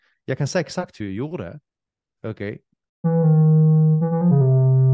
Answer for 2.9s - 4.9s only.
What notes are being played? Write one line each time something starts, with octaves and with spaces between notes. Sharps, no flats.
E3
D#3
E3
E3
F3
C#3
C3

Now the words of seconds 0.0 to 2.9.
Jag kan säga exakt hur jag gjorde. Okej, okay.